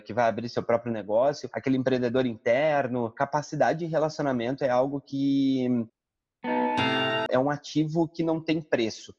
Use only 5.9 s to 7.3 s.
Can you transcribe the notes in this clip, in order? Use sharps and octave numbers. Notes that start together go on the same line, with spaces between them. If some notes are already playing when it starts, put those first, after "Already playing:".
B3 D#4 A5
A2 C3 F5 A#5